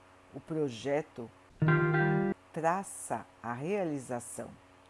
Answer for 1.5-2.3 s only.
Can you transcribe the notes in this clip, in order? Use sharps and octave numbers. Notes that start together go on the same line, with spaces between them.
D#3
F4 G4
D#3
F4 G4
G3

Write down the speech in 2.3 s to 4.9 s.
traça a realização.